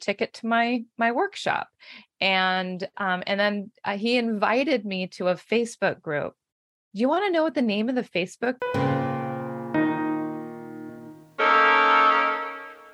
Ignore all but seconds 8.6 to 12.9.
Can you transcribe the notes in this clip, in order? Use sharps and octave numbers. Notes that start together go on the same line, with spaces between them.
B4
A#2 C#3 A#3 C4
D#3 D#4
A#3 C#4 D#4 A4 A#4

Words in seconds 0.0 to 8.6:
ticket to my my workshop. And um and then uh, he invited me to a facebook group. Do you want to know what the name of the Facebook